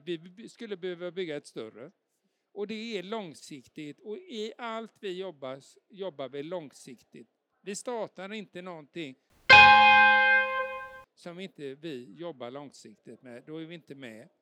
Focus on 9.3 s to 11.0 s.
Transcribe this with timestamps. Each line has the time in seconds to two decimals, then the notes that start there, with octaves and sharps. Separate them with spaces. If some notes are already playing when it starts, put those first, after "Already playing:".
9.50 C5 G#5